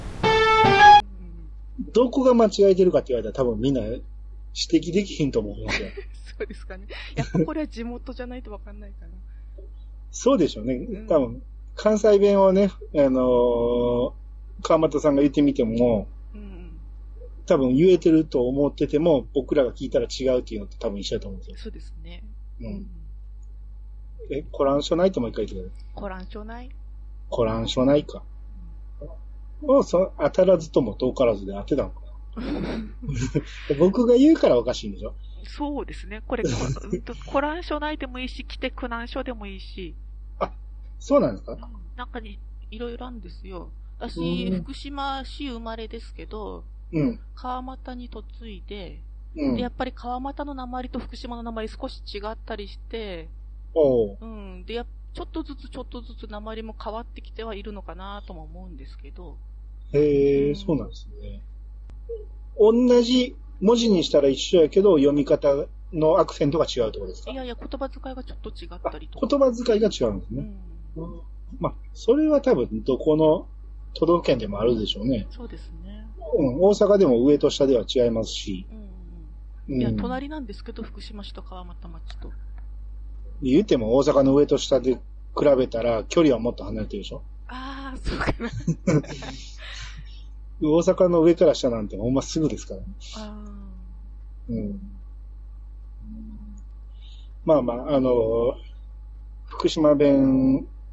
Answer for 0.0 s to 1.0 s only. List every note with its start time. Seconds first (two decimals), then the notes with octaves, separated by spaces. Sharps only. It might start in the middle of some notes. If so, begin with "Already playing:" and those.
0.24 A4
0.66 G4
0.80 G#5